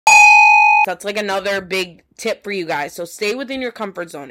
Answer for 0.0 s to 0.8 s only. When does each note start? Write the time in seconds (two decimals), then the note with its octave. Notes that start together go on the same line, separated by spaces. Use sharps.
0.07 G#5 A5 D#7